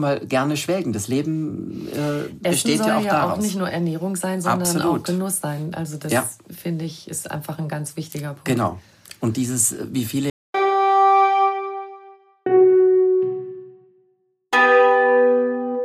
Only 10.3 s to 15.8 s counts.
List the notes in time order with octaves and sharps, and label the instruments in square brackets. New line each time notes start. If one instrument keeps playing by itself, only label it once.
[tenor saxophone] G4
[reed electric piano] F#4
[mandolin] B3 G4 B4